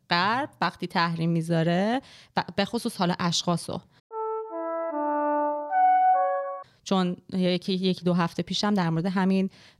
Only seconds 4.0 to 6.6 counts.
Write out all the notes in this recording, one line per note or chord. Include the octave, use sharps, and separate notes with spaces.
A4
E4
D4
F#5
C#5